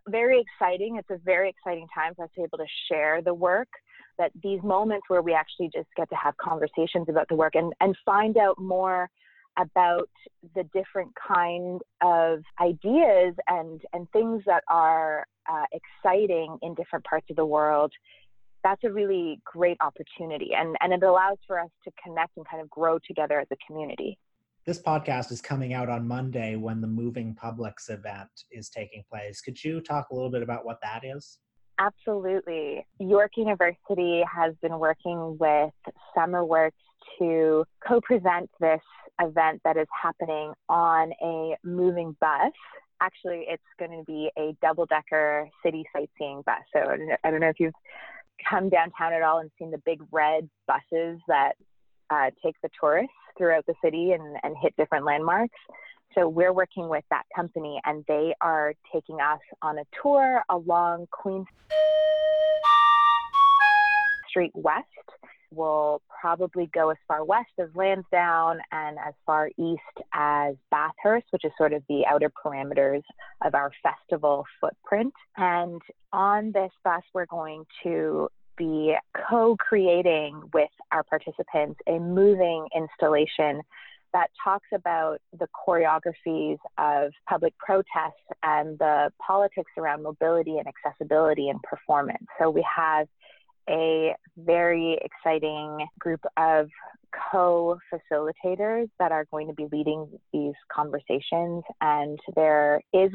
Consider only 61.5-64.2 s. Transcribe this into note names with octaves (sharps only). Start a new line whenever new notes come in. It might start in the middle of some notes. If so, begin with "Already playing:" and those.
D#5
A#5 D6
C#6
G#5 G#6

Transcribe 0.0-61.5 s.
very exciting. It's a very exciting time for us to be able to share the work. That these moments where we actually just get to have conversations about the work and, and find out more about the different kind of ideas and, and things that are uh, exciting in different parts of the world, that's a really great opportunity. And, and it allows for us to connect and kind of grow together as a community. This podcast is coming out on Monday when the Moving Publics event is taking place. Could you talk a little bit about what that is? Absolutely. York University has been working with SummerWorks to co present this event that is happening on a moving bus. Actually, it's going to be a double decker city sightseeing bus. So I don't know if you've come downtown at all and seen the big red buses that uh, take the tourists throughout the city and, and hit different landmarks. So we're working with that company and they are taking us on a tour along Queen